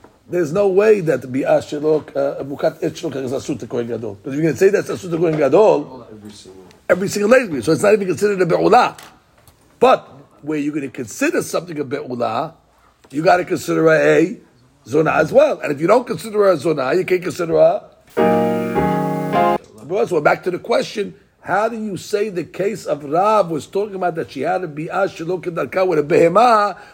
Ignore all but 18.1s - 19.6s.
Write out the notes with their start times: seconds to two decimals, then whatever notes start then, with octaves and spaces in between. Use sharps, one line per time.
18.17 A#2 F#3 A#3 D#4 A#4
18.75 D#3 F#3 C#4 G#4
19.33 G#3 C4 F4 G#4